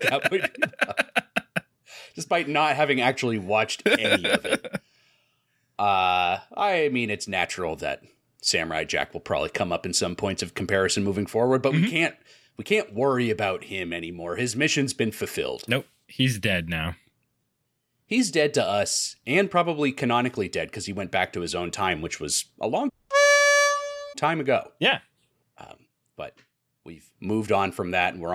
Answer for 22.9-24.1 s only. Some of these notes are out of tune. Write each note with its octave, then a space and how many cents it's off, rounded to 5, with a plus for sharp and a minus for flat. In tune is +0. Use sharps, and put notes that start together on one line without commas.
D5 -35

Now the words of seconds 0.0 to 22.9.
Cowboy Bebop, despite not having actually watched any of it. Uh, I mean, it's natural that Samurai Jack will probably come up in some points of comparison moving forward, but mm-hmm. we can't we can't worry about him anymore. His mission's been fulfilled. Nope. He's dead now. He's dead to us and probably canonically dead because he went back to his own time, which was a long